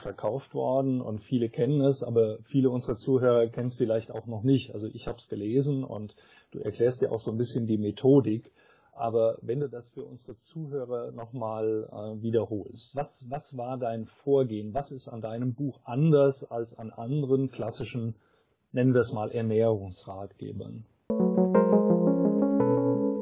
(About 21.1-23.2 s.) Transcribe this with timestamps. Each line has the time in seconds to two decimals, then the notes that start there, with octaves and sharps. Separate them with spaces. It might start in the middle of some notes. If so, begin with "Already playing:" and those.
Already playing: A3 B4 C#5
21.20 F#3
21.38 F#3
21.55 G#3 A#4 C5
21.73 G#3
21.90 F3
22.07 C#4
22.25 G#3
22.42 C#4
22.60 B2 A4 B4
22.77 C#4
22.94 G#3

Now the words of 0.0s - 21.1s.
verkauft worden und viele kennen es, aber viele unserer Zuhörer kennen es vielleicht auch noch nicht. Also ich habe es gelesen und du erklärst ja auch so ein bisschen die Methodik. Aber wenn du das für unsere Zuhörer nochmal äh, wiederholst, was, was war dein Vorgehen? Was ist an deinem Buch anders als an anderen klassischen, nennen wir es mal, Ernährungsratgebern?